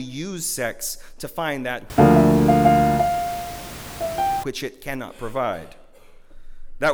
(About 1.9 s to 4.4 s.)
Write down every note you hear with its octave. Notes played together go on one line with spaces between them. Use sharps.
D2 D3 F3 A#3 F5
E5
F5
F5
F5
E5
G5